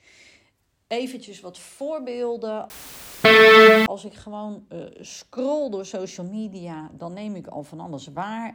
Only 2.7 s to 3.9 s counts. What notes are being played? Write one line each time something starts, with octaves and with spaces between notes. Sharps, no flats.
A3